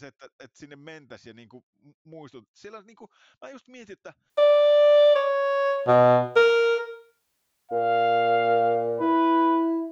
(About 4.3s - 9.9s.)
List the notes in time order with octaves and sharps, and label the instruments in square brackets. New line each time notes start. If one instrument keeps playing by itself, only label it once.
[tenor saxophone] D5
C#5
B2
A#4
[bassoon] A#2 [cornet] F5
[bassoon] E4 [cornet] B4